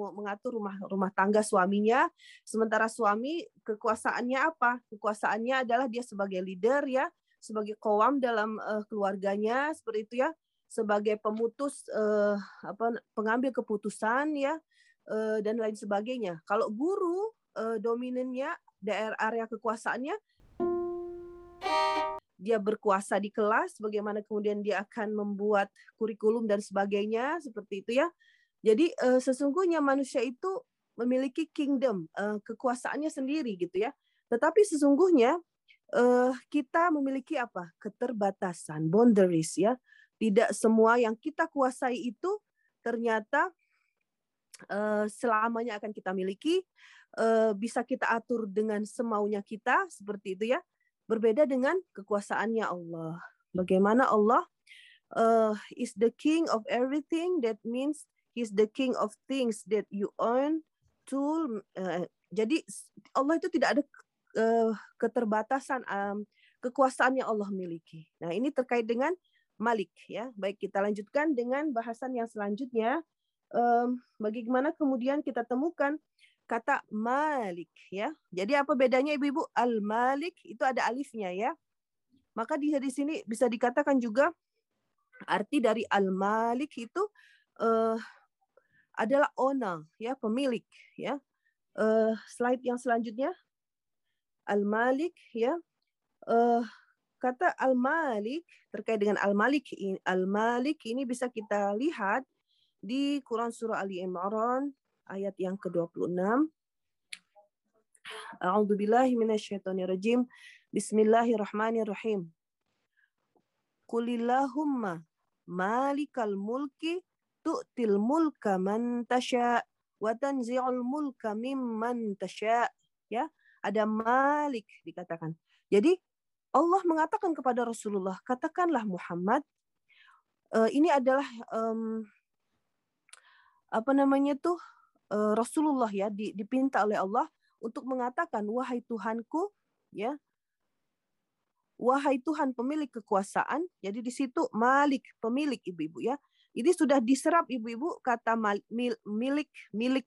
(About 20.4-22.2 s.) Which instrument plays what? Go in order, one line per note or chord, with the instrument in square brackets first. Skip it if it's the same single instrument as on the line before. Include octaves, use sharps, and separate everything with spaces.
[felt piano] F4
[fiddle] D#4 G4